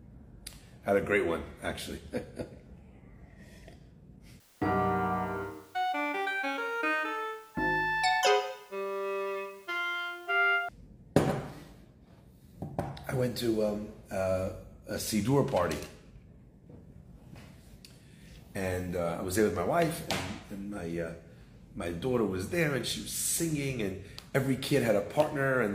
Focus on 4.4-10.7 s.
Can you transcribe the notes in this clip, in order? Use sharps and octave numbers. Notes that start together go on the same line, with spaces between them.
C2 G2 F#3 A#3 D#4 D6
F#5
D4
G4
G5
C#4
A#4
D#4
A4
G#1 A5
F#5
G#4 C5 F#5 B5
G3
F4
G4 F5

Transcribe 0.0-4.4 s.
I had a great one, actually.